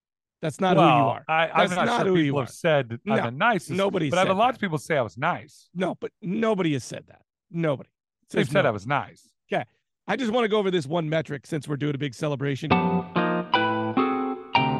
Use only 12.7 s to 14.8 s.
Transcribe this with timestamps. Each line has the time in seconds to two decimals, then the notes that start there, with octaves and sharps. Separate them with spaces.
12.71 F#2 F3 B3 G4 F#5 A5
13.16 F3 A#3 D#4
13.54 A2 E4 B4 G5 B5
13.97 C4 F#4 G#4 A4
14.55 D2 G2 C3 G5 A#5